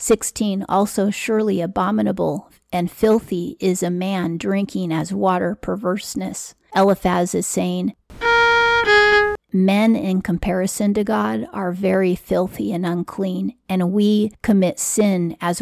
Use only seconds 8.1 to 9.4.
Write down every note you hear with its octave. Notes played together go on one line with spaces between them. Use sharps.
A#4
G#4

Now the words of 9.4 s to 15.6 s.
Men, in comparison to God, are very filthy and unclean, and we commit sin as